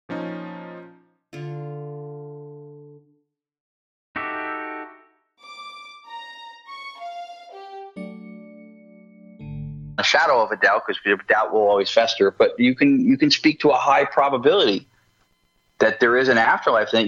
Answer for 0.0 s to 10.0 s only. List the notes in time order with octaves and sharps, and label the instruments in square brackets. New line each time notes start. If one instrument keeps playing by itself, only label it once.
[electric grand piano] A#2 F3 C#4 D#4
[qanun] D3 F4
[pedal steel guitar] D#4 F#4 G4 A4 E5
[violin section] D6
A#5
C#6
F5
G4
[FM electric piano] F#3 A3 D4 D5 C#7
G#1 D3 A3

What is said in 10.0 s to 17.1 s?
a shadow of a doubt because doubt will always fester, but you can you can speak to a high probability that there is an afterlife that